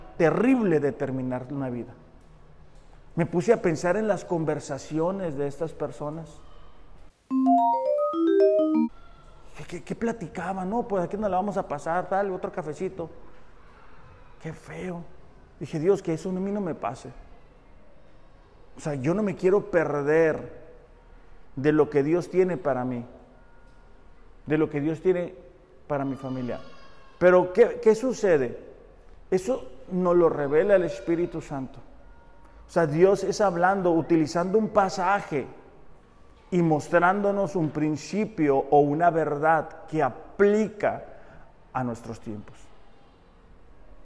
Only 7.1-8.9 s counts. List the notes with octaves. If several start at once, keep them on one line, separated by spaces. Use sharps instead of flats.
C4
F5
A#5
C5
D5
D#6
E4
G4
D#5
D#4
A#3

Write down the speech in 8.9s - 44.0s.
¿Qué, platicaban? No, pues aquí nos la vamos a pasar, tal, otro cafecito. Qué feo. Dije, Dios, que eso a mí no me pase. O sea, yo no me quiero perder de lo que Dios tiene para mí, de lo que Dios tiene para mi familia. Pero, ¿qué, qué sucede? Eso nos lo revela el Espíritu Santo. O sea, Dios es hablando, utilizando un pasaje y mostrándonos un principio o una verdad que aplica a nuestros tiempos.